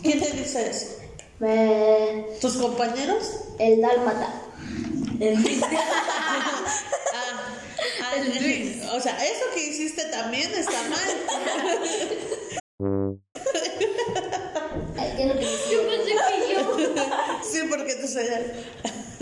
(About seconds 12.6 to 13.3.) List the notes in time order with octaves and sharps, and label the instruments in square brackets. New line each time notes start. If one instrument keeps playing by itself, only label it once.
[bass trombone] G2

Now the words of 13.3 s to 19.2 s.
Ay, ¿qué es lo que decía? Sí, porque tú sabes.